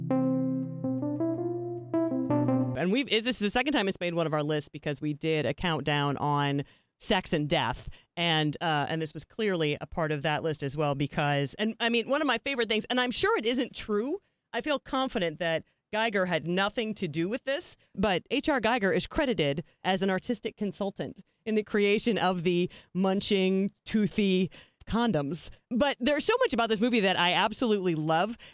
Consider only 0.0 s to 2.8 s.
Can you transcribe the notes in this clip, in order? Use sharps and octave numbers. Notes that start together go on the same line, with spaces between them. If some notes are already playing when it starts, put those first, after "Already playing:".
Already playing: C3 E3
C4
B2 C4
D4
E4
F4
E4
C4
B2 D4
C4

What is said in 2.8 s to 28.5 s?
And we this is the second time it's made one of our lists because we did a countdown on sex and death and uh, and this was clearly a part of that list as well because and I mean one of my favorite things and I'm sure it isn't true. I feel confident that Giger had nothing to do with this, but H.R. Giger is credited as an artistic consultant in the creation of the munching, toothy condoms. But there's so much about this movie that I absolutely love.